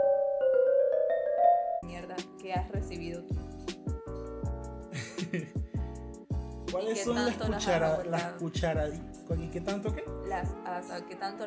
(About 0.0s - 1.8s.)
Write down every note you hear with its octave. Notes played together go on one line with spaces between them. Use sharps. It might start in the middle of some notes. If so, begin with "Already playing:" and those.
Already playing: C#5 D5 G5
C5
B4
C#5
D5
D#5
E5
D5
F5
E5